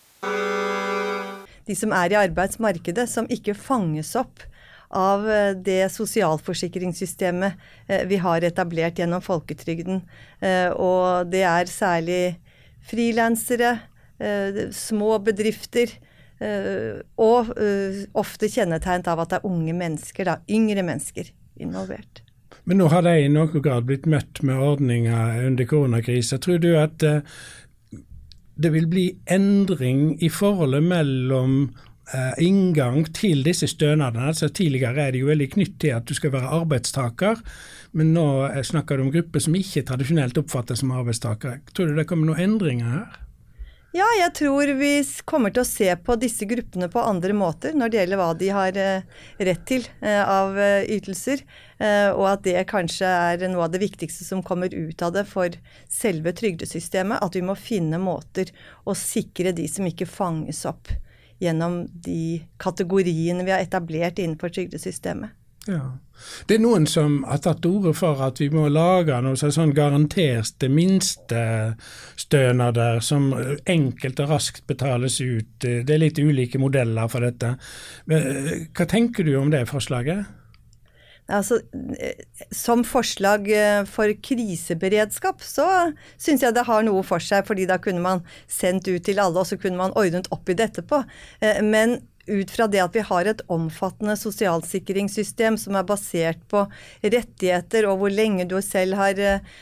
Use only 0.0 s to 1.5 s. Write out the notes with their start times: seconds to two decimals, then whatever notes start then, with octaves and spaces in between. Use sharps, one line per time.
0.23 G3 B3 G#4